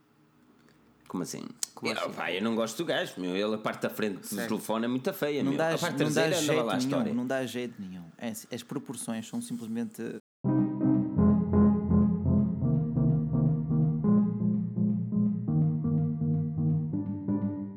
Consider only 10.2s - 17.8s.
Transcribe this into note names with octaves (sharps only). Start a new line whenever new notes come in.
C3 G3 C4 D#4
C3 G3 C4 D#4
F2 C3 F3 G#3
F2 C3 F3 G#3
F2 C3 F3 G#3
F2 C3 F3 G#3
C2 C3 D#3 A#3
C2 C3 D#3 A#3
C2 C3 D#3 A#3
C2 C3 D#3 A#3
A#2 F3 G#3
A#2 F3 G#3
A#2 F3 G#3
A#2 F3 G#3
G2 D#3 A#3
G2 D#3 A#3
G2 D#3 A#3
G2 D#3 A#3
G#2 G3 D4
G#2 G3 D4